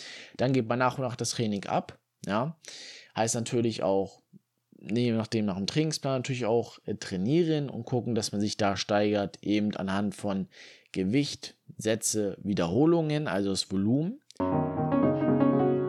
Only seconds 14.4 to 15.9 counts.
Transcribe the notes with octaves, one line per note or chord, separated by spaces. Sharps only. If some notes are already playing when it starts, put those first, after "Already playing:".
Already playing: F#2 C#4
D#3
D#3
C#4
C#3 D#4
D#4
C#3
C#4
C#3
F#4